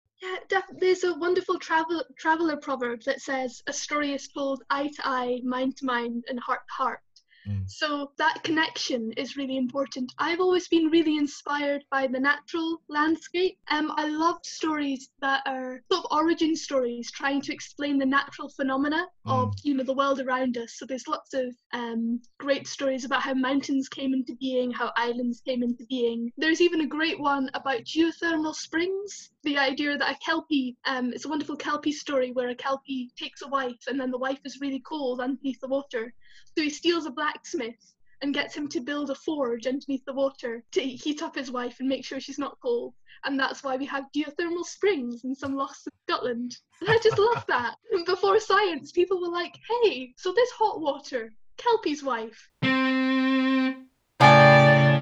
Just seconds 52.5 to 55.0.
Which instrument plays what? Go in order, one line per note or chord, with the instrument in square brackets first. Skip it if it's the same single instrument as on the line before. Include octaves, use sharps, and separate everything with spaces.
[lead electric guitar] C4
[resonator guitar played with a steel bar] A2 G5 G#5 [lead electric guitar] C#3 [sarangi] D5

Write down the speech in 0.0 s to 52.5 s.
yeah, def- there's a wonderful travel traveler proverb that says a story is told eye to eye, mind to mind, and heart to heart. Mm. So that connection is really important. I've always been really inspired by the natural landscape. Um, I love stories that are sort of origin stories, trying to explain the natural phenomena mm. of you know the world around us. So there's lots of um, great stories about how mountains came into being, how islands came into being. There's even a great one about geothermal springs the idea that a kelpie um, it's a wonderful kelpie story where a kelpie takes a wife and then the wife is really cold underneath the water so he steals a blacksmith and gets him to build a forge underneath the water to heat up his wife and make sure she's not cold. And that's why we have geothermal springs in some lost in Scotland. And I just love that. Before science, people were like, hey, so this hot water, Kelpie's wife.